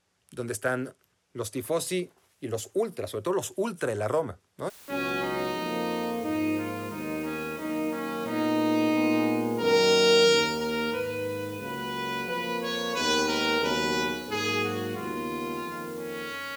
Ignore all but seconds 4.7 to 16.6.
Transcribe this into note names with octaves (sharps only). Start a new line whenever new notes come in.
C#2 B2 F#3 C#4
D#4
F2 F3 A#3
G#2 F3 A#3 D#4
F4
D#2 D#3 G#3 B3 D#4
C#4
F#2 D#3 A#3 D#4
C#4
A#2 G#3 B3 D#4
A#2 G#3 B3
F#2 D#3 A#3 A#4
D#2 D#3 A#3
A#4
G#2 D#3 A#3 B4
C#2 C#3 F#3 A#3 B4
F2 F3 A#3 B4
C#5
D#2 D#3 G#3 B3 B4
A#4
D#2 C#3 F#3 B3 B4
G#2 F#3 A#3 G#4
F#4
D#2 C#3 G#3 B3 F4
F2 D#3 A#3
C#4